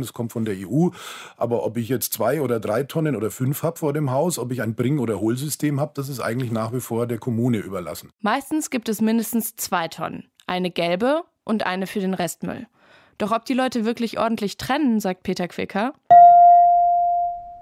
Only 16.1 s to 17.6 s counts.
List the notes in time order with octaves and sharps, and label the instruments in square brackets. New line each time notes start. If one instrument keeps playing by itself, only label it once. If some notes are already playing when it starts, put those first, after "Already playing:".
[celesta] F5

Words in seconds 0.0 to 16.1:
Das kommt von der EU. Aber ob ich jetzt zwei oder drei Tonnen oder fünf habe vor dem Haus, ob ich ein Bring- oder Hohlsystem habe, das ist eigentlich nach wie vor der Kommune überlassen. Meistens gibt es mindestens zwei Tonnen. Eine gelbe und eine für den Restmüll. Doch ob die Leute wirklich ordentlich trennen, sagt Peter Quicker,